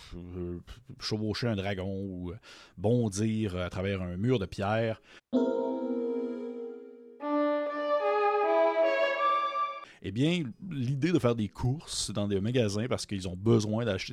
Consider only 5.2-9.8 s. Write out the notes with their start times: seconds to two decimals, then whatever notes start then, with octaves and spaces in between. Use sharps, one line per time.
5.33 B3 C4 E4 G#4 A#4
7.22 D4
7.69 D5
8.03 G#4
8.46 E4
8.86 C#5
9.19 D6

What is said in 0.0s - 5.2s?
euh, chevaucher un dragon ou euh, bondir à travers un mur de pierre.